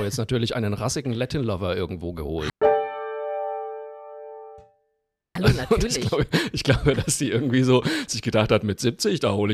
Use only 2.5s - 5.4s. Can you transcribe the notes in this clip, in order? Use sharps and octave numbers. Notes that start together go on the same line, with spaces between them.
A4 D5 G5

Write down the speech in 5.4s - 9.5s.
Hallo, natürlich. Ich glaube, ich glaube, dass sie irgendwie so sich gedacht hat, mit 70, da hole